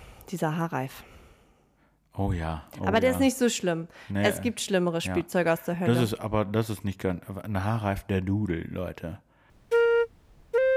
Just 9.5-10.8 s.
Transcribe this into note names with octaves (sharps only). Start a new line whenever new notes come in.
A#4
A#4
C5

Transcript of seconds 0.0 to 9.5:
dieser Haarreif. Oh ja. Oh aber der ja. ist nicht so schlimm. Nee, es gibt schlimmere Spielzeuge ja. aus der Hölle. Das ist, aber das ist nicht ganz, ein Haarreif der Dudel, Leute.